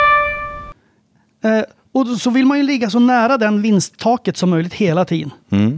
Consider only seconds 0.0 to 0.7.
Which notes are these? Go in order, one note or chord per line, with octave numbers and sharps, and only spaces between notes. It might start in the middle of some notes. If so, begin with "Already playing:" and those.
Already playing: D5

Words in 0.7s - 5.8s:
Eh, och så vill man ju ligga så nära den vinsttaket som möjligt hela tiden.